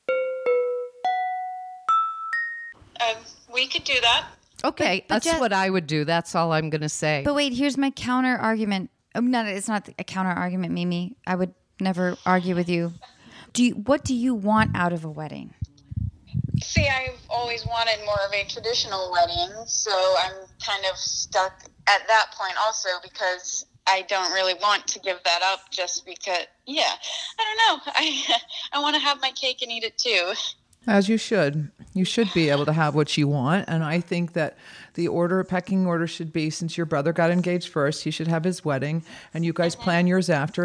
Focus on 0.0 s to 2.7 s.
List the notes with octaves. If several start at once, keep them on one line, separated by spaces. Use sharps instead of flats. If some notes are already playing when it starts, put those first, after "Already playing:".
C5
B4
F#5
E6
A#6